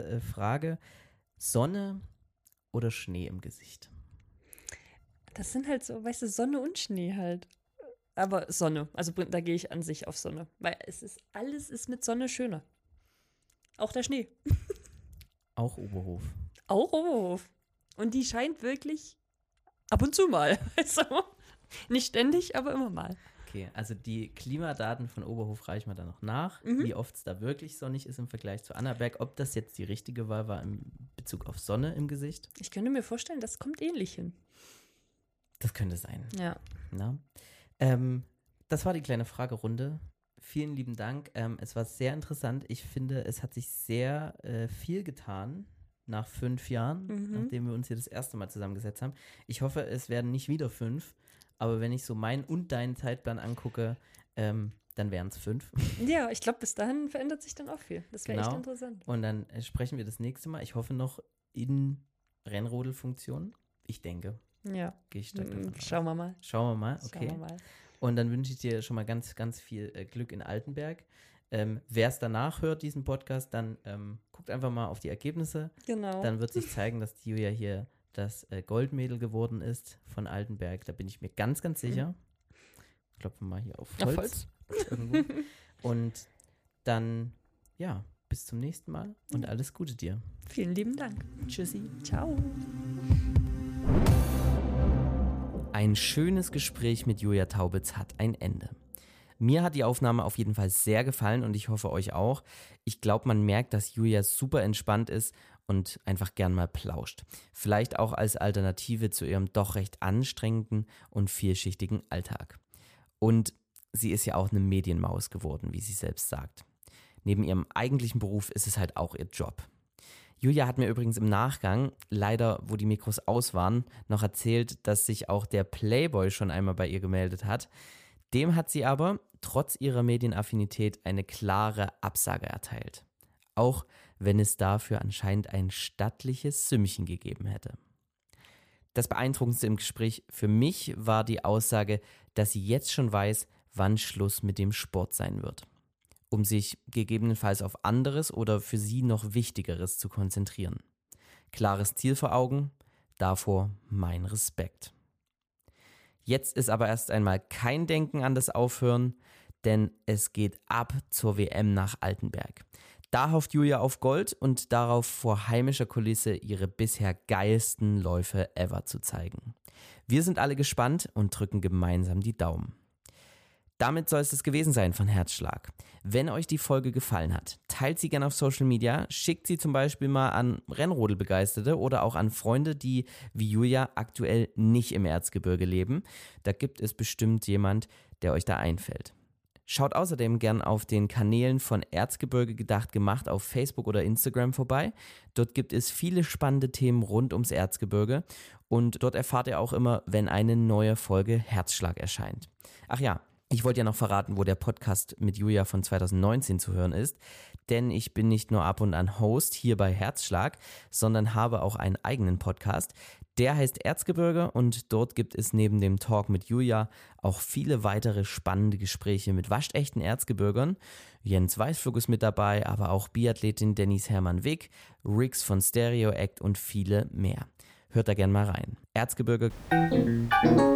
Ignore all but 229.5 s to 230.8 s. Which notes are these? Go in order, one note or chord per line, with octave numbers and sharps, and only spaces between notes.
E3 F#5 G5 A#6
B2 E3 A#3 C4
A#2
G5 G#5 D6 F#6 A6
A#2 D#3 B3 E4 F4
C#4 G#4 C#5 A#5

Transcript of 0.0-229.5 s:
äh, Frage. Sonne oder Schnee im Gesicht? Das sind halt so, weißt du, Sonne und Schnee halt. Aber Sonne, also da gehe ich an sich auf Sonne. Weil es ist, alles ist mit Sonne schöner. Auch der Schnee. Auch Oberhof. Auch Oberhof. Und die scheint wirklich ab und zu mal. Also, nicht ständig, aber immer mal. Okay, also die Klimadaten von Oberhof reichen wir dann noch nach, Mhm. wie oft es da wirklich sonnig ist im Vergleich zu Annaberg, ob das jetzt die richtige Wahl war im Bezug auf Sonne im Gesicht. Ich könnte mir vorstellen, das kommt ähnlich hin. Das könnte sein. Ja. Na? Ähm, das war die kleine Fragerunde. Vielen lieben Dank. Ähm, es war sehr interessant. Ich finde, es hat sich sehr äh, viel getan nach fünf Jahren, Mhm. nachdem wir uns hier das erste Mal zusammengesetzt haben. Ich hoffe, es werden nicht wieder fünf, aber wenn ich so meinen und deinen Zeitplan angucke, ähm, dann wären es fünf. Ja, ich glaube, bis dahin verändert sich dann auch viel. Das wäre echt Genau. interessant. Und dann äh, sprechen wir das nächste Mal. Ich hoffe noch in Rennrodelfunktion. Ich denke. Ja. Gehe ich stark davon aus. Schauen wir mal. Schauen wir mal. Okay. Wir mal. Und dann wünsche ich dir schon mal ganz, ganz viel äh, Glück in Altenberg. Ähm, Wer es danach hört, diesen Podcast, dann ähm, guckt einfach mal auf die Ergebnisse. Genau. Dann wird sich zeigen, dass die Julia hier das äh, Goldmädel geworden ist von Altenberg. Da bin ich mir ganz, ganz sicher. Klopfen wir mal hier auf Holz. Auf Holz. Und dann, ja, bis zum nächsten Mal und alles Gute dir. Vielen lieben Dank. Tschüssi. Ciao. Ein schönes Gespräch mit Julia Taubitz hat ein Ende. Mir hat die Aufnahme auf jeden Fall sehr gefallen und ich hoffe euch auch. Ich glaube, man merkt, dass Julia super entspannt ist und einfach gern mal plauscht. Vielleicht auch als Alternative zu ihrem doch recht anstrengenden und vielschichtigen Alltag. Und sie ist ja auch eine Medienmaus geworden, wie sie selbst sagt. Neben ihrem eigentlichen Beruf ist es halt auch ihr Job. Julia hat mir übrigens im Nachgang, leider wo die Mikros aus waren, noch erzählt, dass sich auch der Playboy schon einmal bei ihr gemeldet hat. Dem hat sie aber, trotz ihrer Medienaffinität, eine klare Absage erteilt. Auch wenn es dafür anscheinend ein stattliches Sümmchen gegeben hätte. Das Beeindruckendste im Gespräch für mich war die Aussage, dass sie jetzt schon weiß, wann Schluss mit dem Sport sein wird, um sich gegebenenfalls auf anderes oder für sie noch Wichtigeres zu konzentrieren. Klares Ziel vor Augen, davor mein Respekt. Jetzt ist aber erst einmal kein Denken an das Aufhören, denn es geht ab zur WM nach Altenberg. Da hofft Julia auf Gold und darauf vor heimischer Kulisse ihre bisher geilsten Läufe ever zu zeigen. Wir sind alle gespannt und drücken gemeinsam die Daumen. Damit soll es das gewesen sein von Herzschlag. Wenn euch die Folge gefallen hat, teilt sie gerne auf Social Media, schickt sie zum Beispiel mal an Rennrodelbegeisterte oder auch an Freunde, die wie Julia aktuell nicht im Erzgebirge leben. Da gibt es bestimmt jemand, der euch da einfällt. Schaut außerdem gern auf den Kanälen von Erzgebirge gedacht gemacht auf Facebook oder Instagram vorbei. Dort gibt es viele spannende Themen rund ums Erzgebirge und dort erfahrt ihr auch immer, wenn eine neue Folge Herzschlag erscheint. Ach ja, ich wollte ja noch verraten, wo der Podcast mit Julia von 2019 zu hören ist, denn ich bin nicht nur ab und an Host hier bei Herzschlag, sondern habe auch einen eigenen Podcast. Der heißt Erzgebirge und dort gibt es neben dem Talk mit Julia auch viele weitere spannende Gespräche mit waschechten Erzgebirgern. Jens Weißflug ist mit dabei, aber auch Biathletin Dennis Hermann Wick, Riggs von Stereo Act und viele mehr. Hört da gern mal rein. Erzgebirge